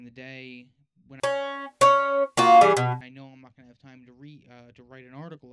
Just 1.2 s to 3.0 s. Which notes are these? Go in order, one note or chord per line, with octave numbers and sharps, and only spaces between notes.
C#4
C#4 C#5
A#3 F4 F#4
E3 G3 G#4
B2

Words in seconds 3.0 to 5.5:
I know I'm not going to have time to read uh, to write an article